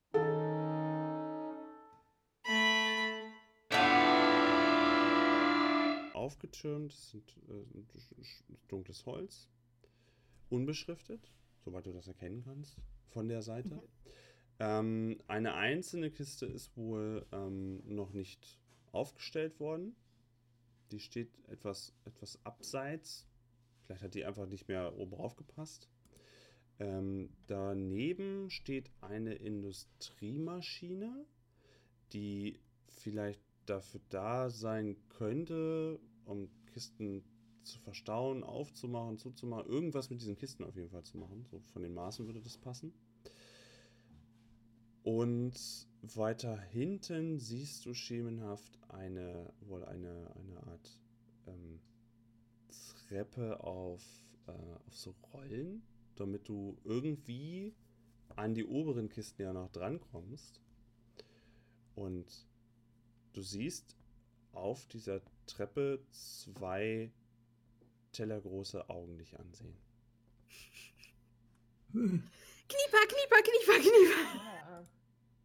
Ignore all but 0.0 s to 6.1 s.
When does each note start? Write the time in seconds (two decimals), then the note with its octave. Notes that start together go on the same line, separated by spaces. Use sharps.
0.14 D#3 C#4 D#4 A4
2.45 A3 B5
3.72 A2 G3 B3 D4 E4 F4 E5 F5